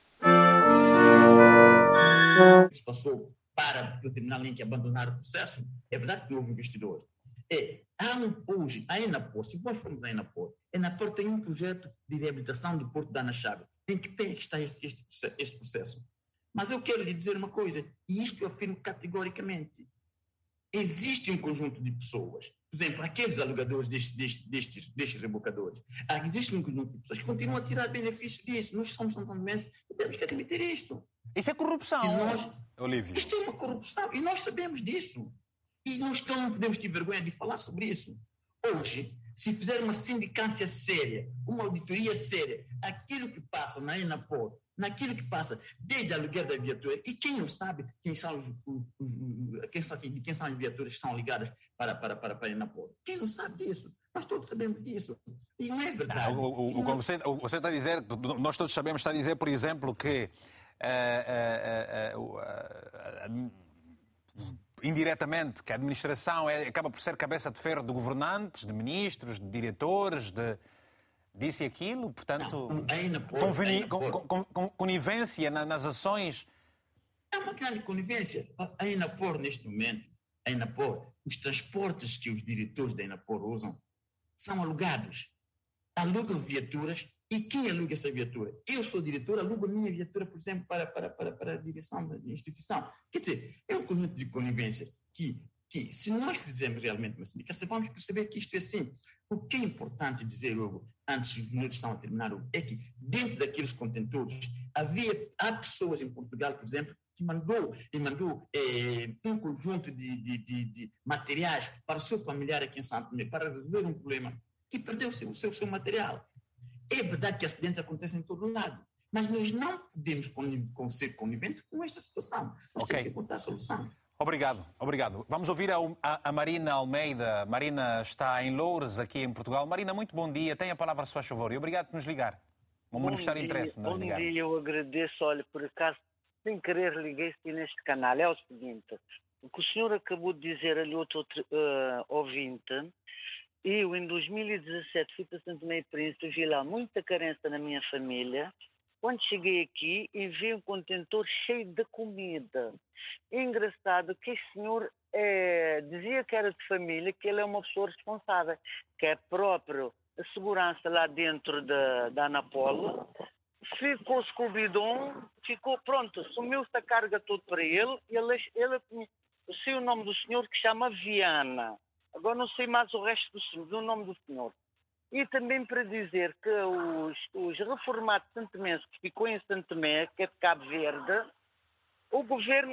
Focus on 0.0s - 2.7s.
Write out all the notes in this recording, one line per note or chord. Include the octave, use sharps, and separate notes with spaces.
F3 C4 A4 D5
F#1 A#3 D4 A#4 D5
A#2 F#4
B4
E3 F#4 G#6 A6
F3 F#3